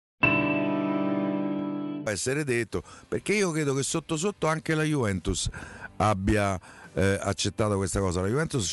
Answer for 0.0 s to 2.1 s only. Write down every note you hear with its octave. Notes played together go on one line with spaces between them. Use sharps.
B2 D3 G3 D#4 E4 E7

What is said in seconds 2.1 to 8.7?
essere detto, perché io credo che sotto sotto anche la Juventus abbia eh, accettato questa cosa. La Juventus,